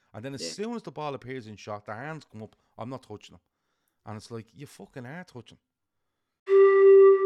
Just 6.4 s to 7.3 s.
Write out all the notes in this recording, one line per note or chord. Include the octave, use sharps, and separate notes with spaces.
G4